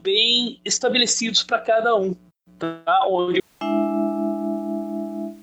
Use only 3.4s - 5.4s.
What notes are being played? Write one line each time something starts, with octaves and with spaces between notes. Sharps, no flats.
G#3 D4 E4 E5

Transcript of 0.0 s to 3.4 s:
bem estabelecidos para cada um tá? onde